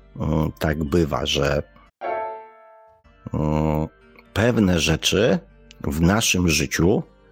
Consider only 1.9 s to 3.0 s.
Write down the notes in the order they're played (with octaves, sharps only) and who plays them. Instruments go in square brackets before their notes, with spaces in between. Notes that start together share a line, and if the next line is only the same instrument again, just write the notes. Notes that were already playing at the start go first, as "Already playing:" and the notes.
[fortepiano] A4 C#5 E5 F5 G5